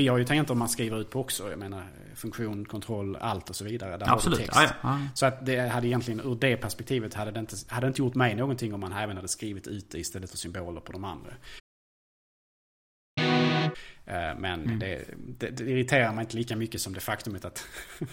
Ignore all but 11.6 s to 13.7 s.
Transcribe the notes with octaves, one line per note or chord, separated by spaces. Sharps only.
D#3 E3 B3 F#4